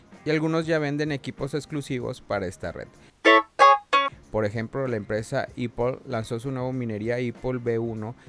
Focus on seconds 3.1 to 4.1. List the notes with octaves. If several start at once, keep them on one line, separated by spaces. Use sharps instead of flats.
E4 A4 C#5 E5
G#4 C#5 G#5
C#4